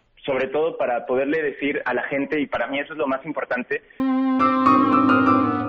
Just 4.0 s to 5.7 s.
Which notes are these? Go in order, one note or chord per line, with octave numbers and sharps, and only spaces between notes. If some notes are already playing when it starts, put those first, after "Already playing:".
Already playing: C4
C4 D6 E6
C#6 D#6
D6 E6
D#6 F6
D6 E6
B3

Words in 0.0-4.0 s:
sobre todo para poderle decir a la gente, y para mí eso es lo más importante,